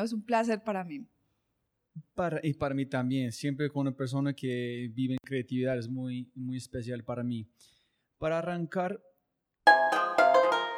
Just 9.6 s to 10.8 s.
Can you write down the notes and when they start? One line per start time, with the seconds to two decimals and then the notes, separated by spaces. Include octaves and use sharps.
9.67 C3 G#5
9.92 F3 G#3 G5
10.18 C3 F5
10.34 C5
10.43 F3 G#3
10.52 A#4